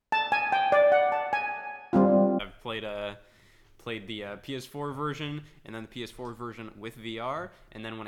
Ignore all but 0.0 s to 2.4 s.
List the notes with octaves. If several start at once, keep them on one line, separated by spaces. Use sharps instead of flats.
A5
G#5
G5
D5
F#5
A5
G#5
G3 C4 F4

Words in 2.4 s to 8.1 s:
I've played a. Played the uh, PS4 version and then the PS4 version with VR, and then when